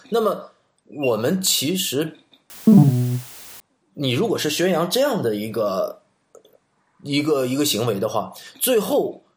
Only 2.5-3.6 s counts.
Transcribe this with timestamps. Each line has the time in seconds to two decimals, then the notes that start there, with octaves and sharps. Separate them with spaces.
2.67 A3
2.72 G3
2.77 D3
2.82 C#3
2.87 B2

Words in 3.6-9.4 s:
你如果是宣扬这样的一个一个一个行为的话，最后